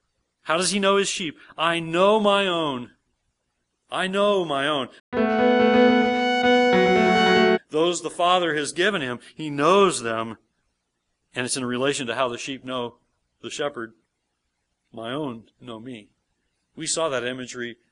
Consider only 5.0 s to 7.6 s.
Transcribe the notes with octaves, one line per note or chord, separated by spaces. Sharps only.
B3
A3 F#5
B3
A3
B3
B3
B3
B3 F#5
F#3
F#3
A3
F#3
A3
F#3
A3